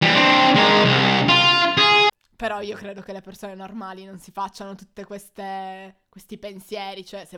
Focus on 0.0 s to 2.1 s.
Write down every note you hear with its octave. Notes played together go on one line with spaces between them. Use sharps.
E3 G3
C4 D4
G#3 A#4
C2
F4
G#4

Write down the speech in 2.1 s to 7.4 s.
Però io credo che le persone normali non si facciano tutti questi pensieri, cioè se